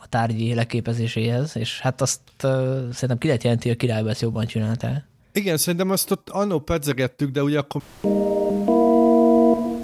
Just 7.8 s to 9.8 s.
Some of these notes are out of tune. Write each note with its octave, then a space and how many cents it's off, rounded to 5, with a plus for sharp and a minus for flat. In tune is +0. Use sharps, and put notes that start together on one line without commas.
G3 +45 A#3 +0 D#4 +0
A#3 +20 E4 +0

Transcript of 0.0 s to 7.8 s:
tárgyi leképezéséhez, és hát azt szerintem ki lehet jelenti, hogy a királyba ezt jobban csinálta. Igen, szerintem azt ott annó pedzegettük, de ugye akkor